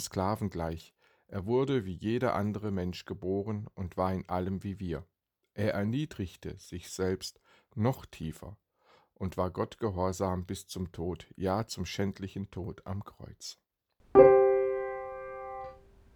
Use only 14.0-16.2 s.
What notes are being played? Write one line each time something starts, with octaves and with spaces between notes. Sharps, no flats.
G4 C5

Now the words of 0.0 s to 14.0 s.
Sklaven gleich. Er wurde wie jeder andere Mensch geboren und war in allem wie wir. Er erniedrigte sich selbst noch tiefer und war Gott gehorsam bis zum Tod, ja zum schändlichen Tod am Kreuz.